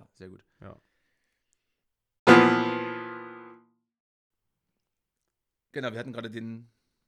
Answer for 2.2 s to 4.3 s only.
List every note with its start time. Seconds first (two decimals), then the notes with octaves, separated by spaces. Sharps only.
2.27 A#2 E3 F3 B3